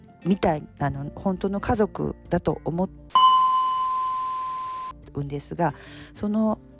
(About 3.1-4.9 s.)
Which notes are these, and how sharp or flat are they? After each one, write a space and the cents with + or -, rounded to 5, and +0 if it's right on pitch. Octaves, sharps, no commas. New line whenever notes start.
C6 -25